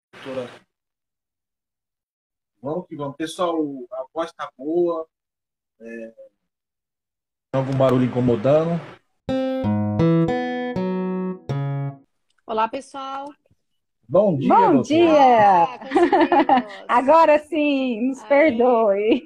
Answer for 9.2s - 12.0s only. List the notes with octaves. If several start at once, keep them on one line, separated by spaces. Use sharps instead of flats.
C4
G#2
E3
B3
F#3
C#3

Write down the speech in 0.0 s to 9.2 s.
Doutora. Vamos que vamos. Pessoal, a voz tá boa. É... Tem algum barulho incomodando?